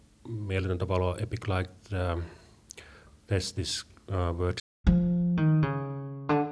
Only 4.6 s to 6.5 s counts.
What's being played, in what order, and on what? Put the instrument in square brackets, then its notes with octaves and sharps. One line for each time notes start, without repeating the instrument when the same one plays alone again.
[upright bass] F3
D#3
C#3
D3